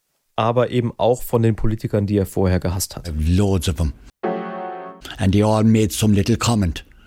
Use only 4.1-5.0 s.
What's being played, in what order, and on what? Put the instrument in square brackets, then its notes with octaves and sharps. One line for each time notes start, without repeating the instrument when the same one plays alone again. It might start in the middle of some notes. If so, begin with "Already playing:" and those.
[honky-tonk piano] F3 F#3 A3 C#4 F#4 G4